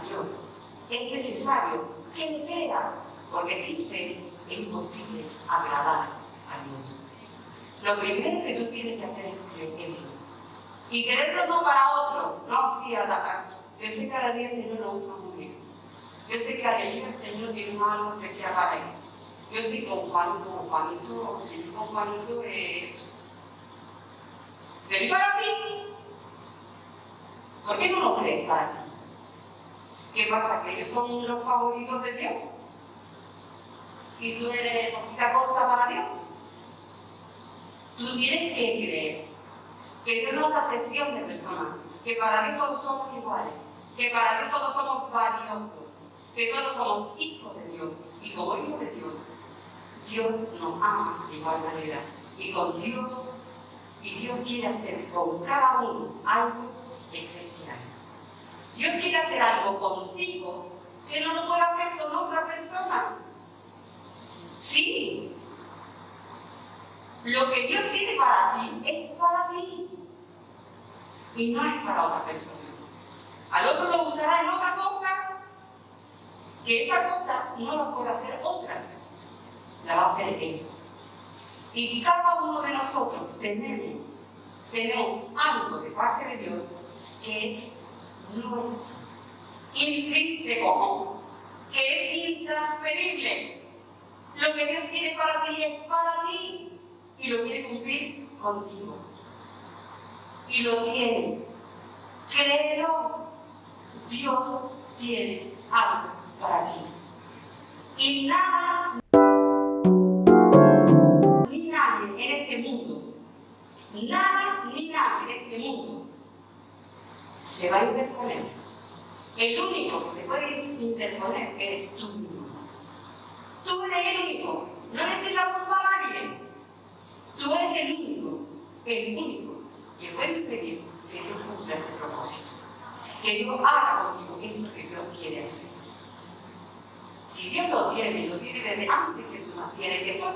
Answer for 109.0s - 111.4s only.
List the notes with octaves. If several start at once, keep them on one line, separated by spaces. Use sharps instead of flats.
D4 G4 B4 E5
F#3
A#3 D#4 F4 F#4 G#4 F5
D3 G3 E4 A4 C5 C#5
D3 D#3 F3 C4 E4
G4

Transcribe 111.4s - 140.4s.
ni nadie en este mundo, nada ni nadie en este mundo se va a interponer. El único que se puede interponer eres tú. Tú eres el único. No le eches la culpa a nadie. Tú eres el único, el único que puede impedir que Dios cumpla ese propósito. Que Dios haga contigo eso que Dios quiere hacer. Si Dios lo tiene, lo tiene desde antes que tú nacieras, te fue